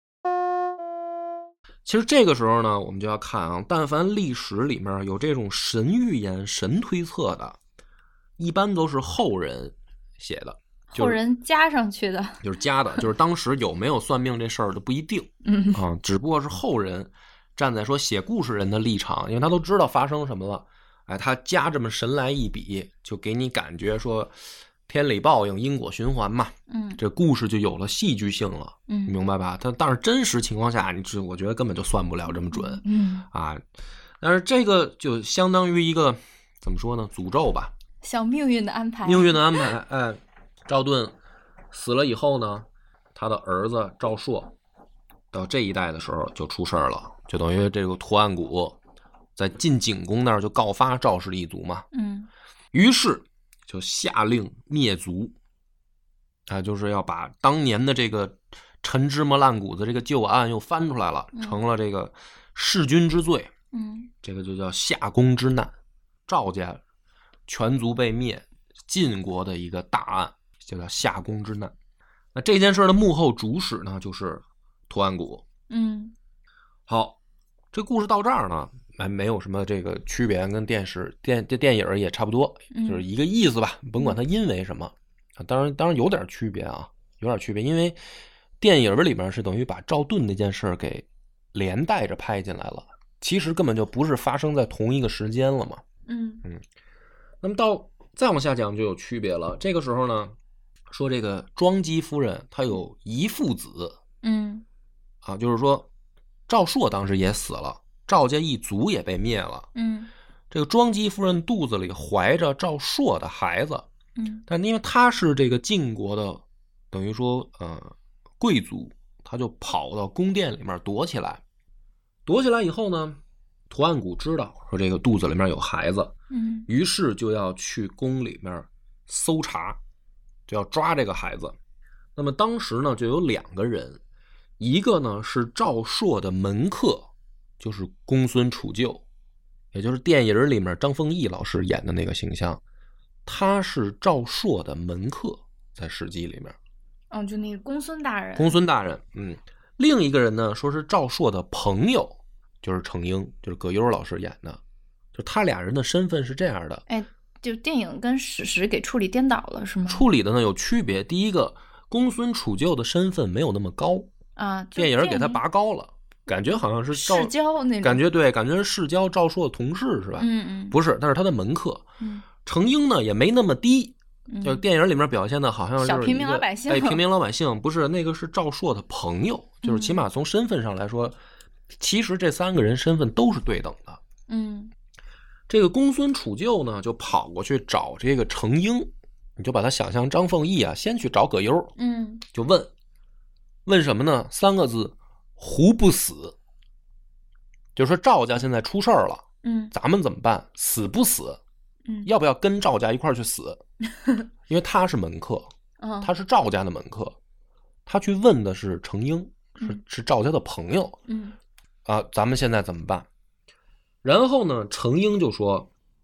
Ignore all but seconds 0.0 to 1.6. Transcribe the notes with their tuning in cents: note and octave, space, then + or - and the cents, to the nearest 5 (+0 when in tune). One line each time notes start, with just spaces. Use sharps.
F4 +45
F4 -40